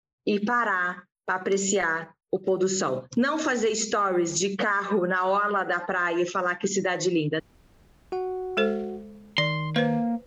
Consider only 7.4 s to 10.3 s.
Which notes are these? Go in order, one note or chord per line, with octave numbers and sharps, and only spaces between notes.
F#4 F#5
G#3 A4 C5
D#3 D5 C6
A#3 B4 C5